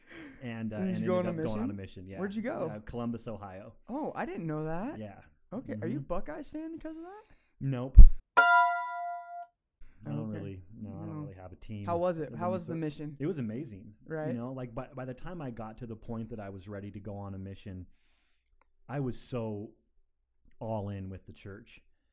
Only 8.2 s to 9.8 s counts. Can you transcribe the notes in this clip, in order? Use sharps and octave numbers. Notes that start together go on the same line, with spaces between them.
F5 B5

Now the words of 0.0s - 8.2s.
And, uh, And ended up going on a mission? mission. Yeah. Where'd you go? Uh, Columbus, Ohio. Oh, I didn't know that. Yeah. Okay. Are you a Mhm. Buckeyes fan because of that? Nope.